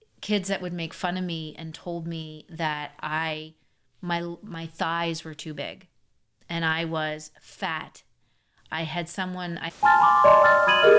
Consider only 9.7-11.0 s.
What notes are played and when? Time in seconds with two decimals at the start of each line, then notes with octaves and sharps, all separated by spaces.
9.83 G#5 A5 C6 F6 A6
9.99 G#5 B5 C6 D6
10.24 D5 D#5 A5 C6
10.42 G5 E6 F6 A6
10.67 B5 D#6 G#6 D#7 F#7
10.82 G4 G#4 A#4 D#5 F6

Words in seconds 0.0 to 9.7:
kids that would make fun of me and told me that I my my thighs were too big and I was fat. I had someone I